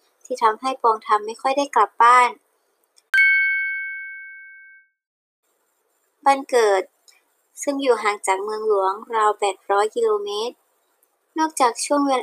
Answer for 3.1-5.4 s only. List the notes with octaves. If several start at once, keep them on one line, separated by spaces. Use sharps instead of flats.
G6 C#7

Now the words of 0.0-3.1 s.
ที่ทำให้ปองทำไม่ค่อยได้กลับบ้าน